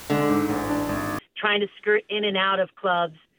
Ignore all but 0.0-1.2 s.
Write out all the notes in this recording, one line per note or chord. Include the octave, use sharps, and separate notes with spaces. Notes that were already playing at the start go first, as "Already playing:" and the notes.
D3 G#3
G#2
A1
D4
G#1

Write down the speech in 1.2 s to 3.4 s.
trying to skirt in and out of clubs.